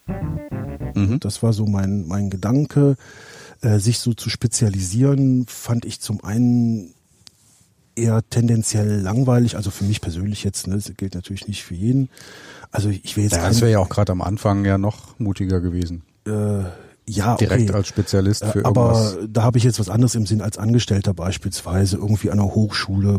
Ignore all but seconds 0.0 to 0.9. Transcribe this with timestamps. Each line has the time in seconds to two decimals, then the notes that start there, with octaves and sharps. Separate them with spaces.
0.09 G#1 F#3 G3
0.21 G1 E2 D3 E3
0.36 D4
0.51 G#2 C3 F3
0.64 D2 C#3
0.80 C2 B2 D3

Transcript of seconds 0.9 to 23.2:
Mhm. Das war so mein, mein Gedanke. Äh, sich so zu spezialisieren, fand ich zum einen eher tendenziell langweilig, also für mich persönlich jetzt, ne, das gilt natürlich nicht für jeden. Also ich will jetzt. Ja, das wäre ja auch gerade am Anfang ja noch mutiger gewesen. Äh, ja, direkt okay. als Spezialist für Aber irgendwas. da habe ich jetzt was anderes im Sinn als Angestellter beispielsweise irgendwie an einer Hochschule